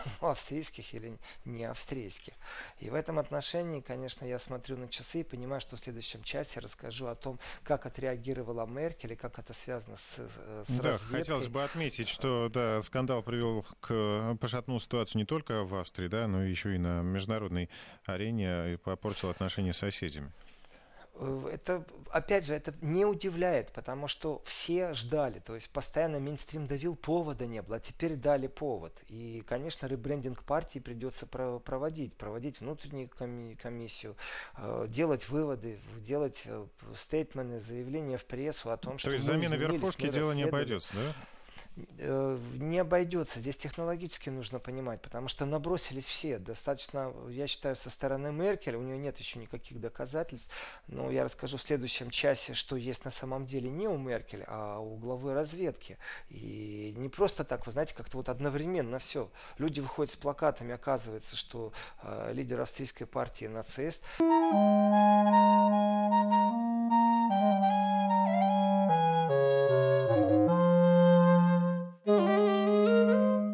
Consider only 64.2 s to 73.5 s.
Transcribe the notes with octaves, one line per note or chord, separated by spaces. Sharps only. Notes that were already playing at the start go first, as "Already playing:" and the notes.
Already playing: E4
A#5
G#5
G#3 G5
G#5
G#5
A#5
G#5
A#5
A#5
A#3
A#3 A#5
G3 G5
G#3
G3
G5
G#5
A#5
E5
F5
G5
G#5
E3 G#5
C#3 C#5
C3
A#2
G#2
G2
G#2
F3 C5
G#3 G#4
G3 F4
G#3 G4
G#4
G4
G#4
A#4
A#4
C5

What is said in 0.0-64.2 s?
австрийских или не австрийских. И в этом отношении, конечно, я смотрю на часы и понимаю, что в следующем часе расскажу о том, как отреагировала Меркель и как это связано с, с Да, разведкой. хотелось бы отметить, что да, скандал привел к пошатнул ситуацию не только в Австрии, да, но еще и на международной арене и попортил отношения с соседями. Э, это, опять же, это не удивляет, потому что все ждали, то есть постоянно Минстрим давил, повода не было, а теперь дали повод. И, конечно, ребрендинг партии придется проводить, проводить внутреннюю комиссию, э, делать выводы, делать э, стейтмены, заявления в прессу о том, то что... То есть замена верхушки дело не обойдется, да? Э, не обойдется. Здесь технологически нужно понимать, потому что набросились все. Достаточно, я считаю, со стороны Меркель, у нее нет еще никаких доказательств, но я расскажу в следующем часе, что есть на самом деле не у Меркель, а у главы разведки. И не просто так, вы знаете, как-то вот одновременно все. Люди выходят с плакатами, оказывается, что э, лидер австрийской партии нацист